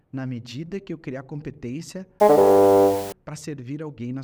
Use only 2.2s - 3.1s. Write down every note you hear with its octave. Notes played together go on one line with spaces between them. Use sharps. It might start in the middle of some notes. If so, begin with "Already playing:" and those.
G#3
D3
G2